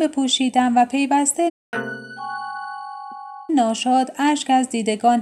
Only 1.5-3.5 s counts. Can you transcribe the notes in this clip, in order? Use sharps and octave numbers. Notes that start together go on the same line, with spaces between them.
C3 A3 A#3 F#6
G5 G#5 C#6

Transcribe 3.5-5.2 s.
ناشاد اشک از دیدگان